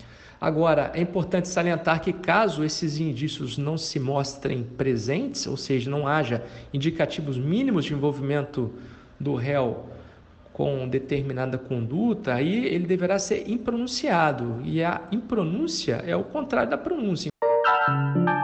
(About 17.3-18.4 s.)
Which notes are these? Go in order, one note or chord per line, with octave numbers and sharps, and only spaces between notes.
A#4 D5 A#5
F#5 A5 B5 E6 F6 G6
C#3
F3 D4
G#5 A5 D6 G6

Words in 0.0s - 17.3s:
Agora, é importante salientar que, caso esses indícios não se mostrem presentes, ou seja, não haja indicativos mínimos de envolvimento do réu com determinada conduta, aí ele deverá ser impronunciado. E a impronúncia é o contrário da pronúncia.